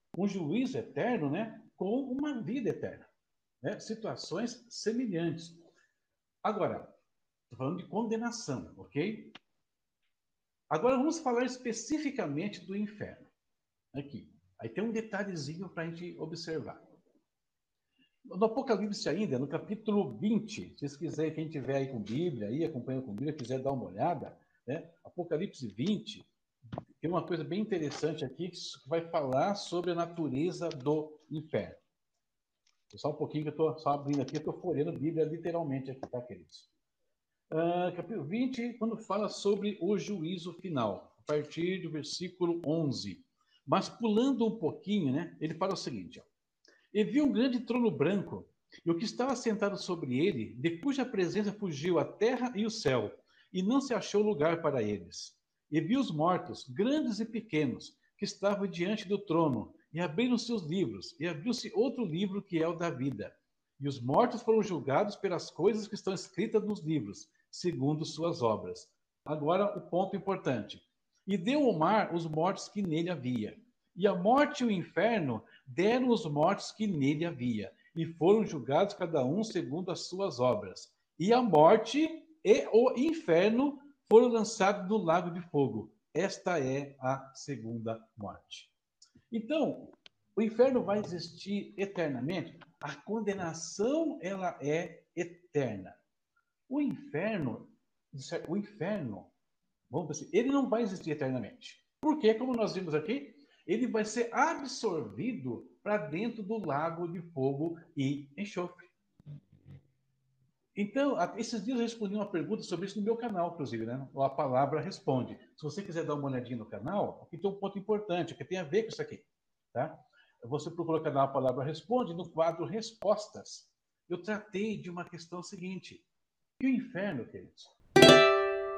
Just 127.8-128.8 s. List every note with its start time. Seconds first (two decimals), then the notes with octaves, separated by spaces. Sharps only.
127.96 G4
128.02 E5
128.08 D5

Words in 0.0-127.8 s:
um juízo eterno né, com uma vida eterna. Né? Situações semelhantes. Agora, estou falando de condenação, ok? Agora vamos falar especificamente do inferno. Aqui. Aí tem um detalhezinho para a gente observar. No Apocalipse ainda, no capítulo 20, se vocês quiserem, quem tiver aí com Bíblia, aí acompanhando com Bíblia, quiser dar uma olhada, né? Apocalipse 20, tem uma coisa bem interessante aqui que vai falar sobre a natureza do inferno. Só um pouquinho que eu estou só abrindo aqui, eu estou folhando Bíblia literalmente aqui, tá, queridos? Uh, capítulo 20, quando fala sobre o juízo final, a partir do versículo 11. Mas pulando um pouquinho, né, ele fala o seguinte: ó, E viu um grande trono branco, e o que estava sentado sobre ele, de cuja presença fugiu a terra e o céu, e não se achou lugar para eles. E viu os mortos, grandes e pequenos, que estavam diante do trono, e abriram seus livros, e abriu-se outro livro que é o da vida. E os mortos foram julgados pelas coisas que estão escritas nos livros, segundo suas obras. Agora, o ponto importante. E deu o mar os mortos que nele havia. E a morte e o inferno deram os mortos que nele havia. E foram julgados cada um segundo as suas obras. E a morte e o inferno foram lançados no lago de fogo. Esta é a segunda morte. Então, o inferno vai existir eternamente. A condenação ela é eterna. O inferno, o inferno Vamos assim, ele não vai existir eternamente. Porque, como nós vimos aqui, ele vai ser absorvido para dentro do lago de fogo e enxofre. Então, esses dias eu respondi uma pergunta sobre isso no meu canal, inclusive, né? A palavra responde. Se você quiser dar uma olhadinha no canal, aqui tem um ponto importante que tem a ver com isso aqui, tá? Você procura o canal A Palavra Responde no quadro Respostas. Eu tratei de uma questão seguinte: e o inferno, queridos?